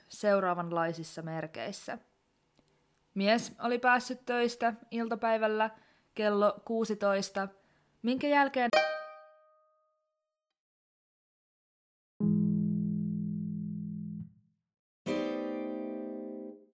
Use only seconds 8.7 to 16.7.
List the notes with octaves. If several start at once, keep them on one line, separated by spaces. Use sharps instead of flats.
D#5 G5
G#2 E3 G#3
A3 B3 D#4 G4 C5 D5